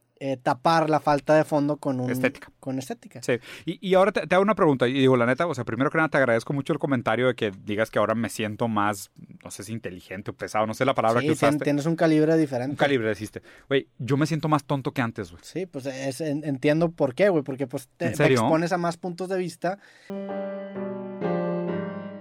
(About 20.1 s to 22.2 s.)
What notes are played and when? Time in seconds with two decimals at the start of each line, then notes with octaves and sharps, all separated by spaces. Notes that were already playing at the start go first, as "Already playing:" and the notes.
Already playing: G3
20.29 G#3 D4 G4
20.75 B2 G3
21.21 F3 G#3 D4 G4
21.67 G#2 G3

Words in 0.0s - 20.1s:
eh, tapar la falta de fondo con un, estética. Con estética. Sí. Y, ahora te, hago una pregunta. Y digo, la neta, o sea, primero que nada te agradezco mucho el comentario de que digas que ahora me siento más, no sé si inteligente o pesado, no sé la palabra que usaste. tienes un calibre diferente. Un calibre, deciste. Güey, yo me siento más tonto que antes, güey. Sí, pues entiendo por qué, güey, porque pues te expones a más puntos de vista